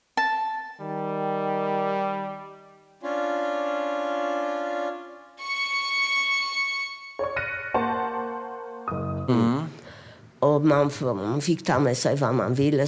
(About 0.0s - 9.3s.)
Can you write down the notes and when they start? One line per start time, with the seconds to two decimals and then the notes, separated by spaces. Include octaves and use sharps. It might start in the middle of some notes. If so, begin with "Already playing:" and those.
0.17 A5
0.81 D#3 G3
3.03 C#4 D4 F4
5.43 C#6 C#7
7.19 C#5 D5 C#6
7.36 F6 F#6 A6 A#6 C#7 D#7
7.74 A#3 C5 F#5 A5 C6 C#6
8.88 F#1 D#6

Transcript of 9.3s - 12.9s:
Mm. Och man, man fick ta med sig vad man ville